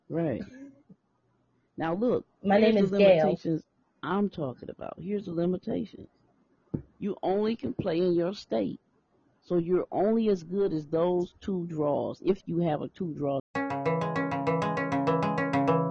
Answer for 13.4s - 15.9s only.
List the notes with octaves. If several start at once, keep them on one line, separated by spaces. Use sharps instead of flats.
C#4
C#3
E3
G#3
C#4
C#3
E3
G#3
C#4
C#3
E3
G#3
C#4
C#3
E3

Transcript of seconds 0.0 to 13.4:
Right. Now look, My here's name the is Gail. limitations I'm talking about. Here's the limitations. You only can play in your state. So you're only as good as those two draws if you have a two draw